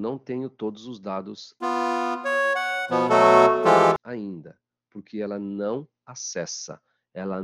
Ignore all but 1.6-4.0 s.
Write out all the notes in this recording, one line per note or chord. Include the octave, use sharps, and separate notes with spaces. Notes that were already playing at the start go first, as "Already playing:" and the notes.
B3 F4
C#5
F#5
B2 F3 B3
B2 F#3 A3 F#4 A4
E3 F3 G#3 F4 G4 A4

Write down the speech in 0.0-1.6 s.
não tenho todos os dados